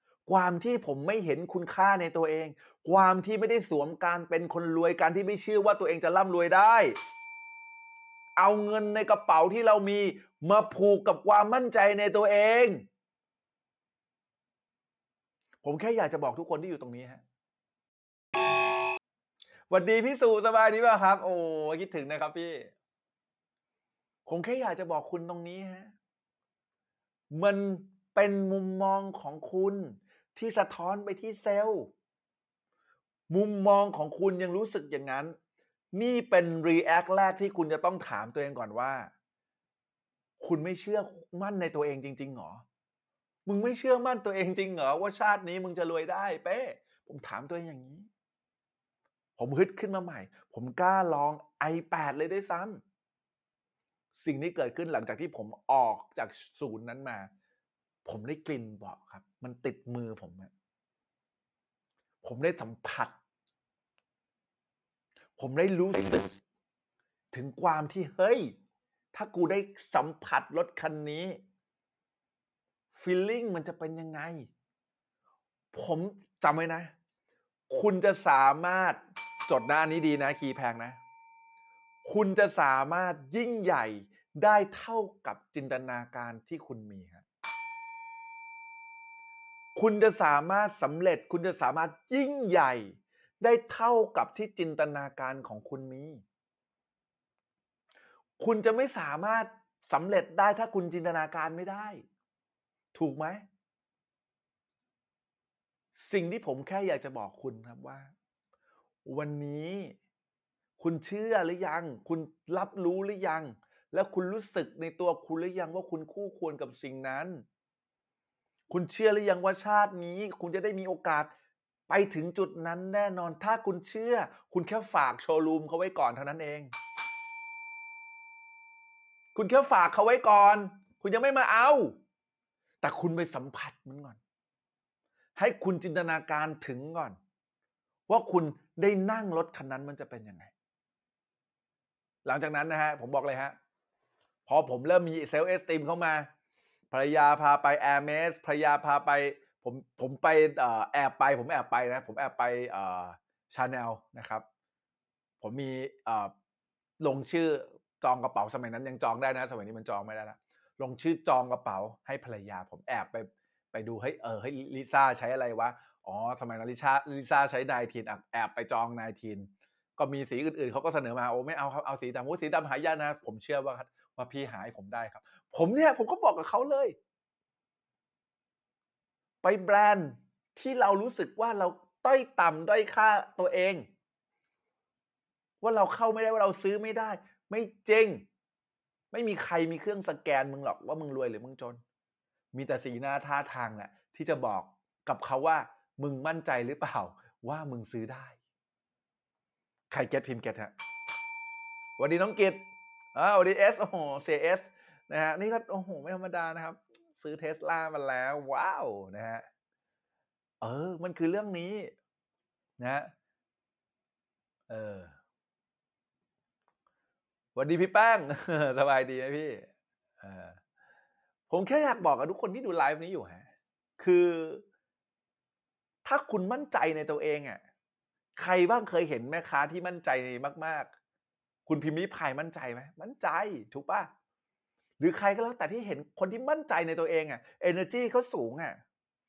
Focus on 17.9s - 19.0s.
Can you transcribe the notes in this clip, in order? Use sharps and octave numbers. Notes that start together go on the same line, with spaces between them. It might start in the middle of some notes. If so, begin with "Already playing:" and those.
F#4 E5 G#5 A5 C#6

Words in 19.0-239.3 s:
สวัสดีพี่สุสบายดีป่ะครับ โอ้คิดถึงนะครับพี่ผมแค่อยากจะบอกคุณตรงนี้ฮะมันเป็นมุมมองของคุณ ที่สะท้อนไปที่ self มุมมองของคุณยังรู้สึกอย่างนั้น นี่เป็น react แรกที่คุณจะต้องถามตัวเองก่อนว่า คุณไม่เชื่อมั่นในตัวเองจริงๆหรอมึงไม่เชื่อมั่นตัวเองจริงเหรอว่าชาตินี้มึงจะรวยได้เป้ผมถามตัวเองอย่างนี้ผมฮึดขึ้นมาใหม่ผมกล้าลอง i8 เลยด้วยซ้ำสิ่งที่เกิดขึ้นหลังจากที่ผมออกจาก ศูนย์นั้นมาผมได้กลิ่นบาะครับ มันติดมือผมอะผมได้สัมผัสผมได้รู้สึกถึงความที่เฮ้ยถ้ากูได้สัมผัสรถคันนี้ฟีลลิ่งมันจะเป็นยังไงผมจำไว้นะคุณจะสามารถจดหน้านี้ดีนะ คีย์แพงนะคุณจะสามารถยิ่งใหญ่ได้เท่ากับจินตนาการที่คุณมีฮะคุณจะสามารถสำเร็จ คุณจะสามารถยิ่งใหญ่ได้เท่ากับที่จินตนาการของคุณมีคุณจะไม่สามารถสำเร็จได้ถ้าคุณจินตนาการไม่ได้ถูกไหมสิ่งที่ผมแค่อยากจะบอกคุณครับว่าวันนี้คุณเชื่อหรือยัง คุณรับรู้หรือยังแล้วคุณรู้สึกในตัวคุณหรือยังว่าคุณคู่ควรกับสิ่งนั้นคุณเชื่อหรือยังว่าชาตินี้ คุณจะได้มีโอกาสไปถึงจุดนั้นแน่นอน ถ้าคุณเชื่อคุณแค่ฝากโชว์รูมเขาไว้ก่อนเท่านั้นเองคุณแค่ฝากเขาไว้ก่อนคุณยังไม่มาเอาแต่คุณไปสัมผัสมันก่อนให้คุณจินตนาการถึงก่อนว่าคุณได้นั่งรถคันนั้นมันจะเป็นยังไงหลังจากนั้นนะฮะ ผมบอกเลยฮะ พอผมเริ่มมี self-esteem เข้ามา ภรรยาพาไป Hermès ภรรยาพาไป ผมผมไปอแอบไป ผมแอบไปนะ ผมแอบไปชาแนลนะครับผมมีลงชื่อจองกระเป๋าสมัยนั้นยังจองได้นะ สมัยนี้มันจองไม่ได้ละลงชื่อจองกระเป๋าให้ภรรยาผมแอบไปไปดูให้เออให้ลิซ่าใช้อะไรวะอ๋อสมัยนั้นลิซ่าลิซ่าใช้นายทีนแอบไปจองนายทีนก็มีสีอื่นๆเขาก็เสนอมาโอ้ไม่เอาครับเอาสีดำโอ้สีดำหายากนะ ผมเชื่อว่าว่าพี่หายผมได้ครับผมเนี่ยผมก็บอกกับเขาเลยไปแบรนด์ที่เรารู้สึกว่าเราต้อยต่ำด้อยค่าตัวเองว่าเราเข้าไม่ได้ว่าเราซื้อไม่ได้ไม่จริงไม่มีใครมีเครื่องสแกนมึงหรอกว่ามึงรวยหรือมึงจนมีแต่สีหน้าท่าทางน่ะที่จะบอกกับเขาว่ามึงมั่นใจหรือเปล่าว่ามึงซื้อได้ ใคร get พิมพ์ get ฮะ สวัสดีน้องกิตอ่าสวัสดีเอสโอ้โหเซเอสนะฮะนี่ก็โอ้โหไม่ธรรมดานะครับซื้อเทสลามาแล้ว ว้าวนะฮะเออ มันคือเรื่องนี้นะเออวัสดีพี่แป้งสบายดีไหมพี่ผมแค่อยากบอกกับทุกคนที่ดูไลฟ์นี้อยู่ฮะคือถ้าคุณมั่นใจในตัวเองอะใครบ้างเคยเห็นแม่ค้าที่มั่นใจมากๆ คุณพิมพ์ริพายมั่นใจไหมมั่นใจถูกปะ หรือใครก็แล้วแต่ที่เห็นคนที่มั่นใจในตัวเองอะ energy เขาสูงอะ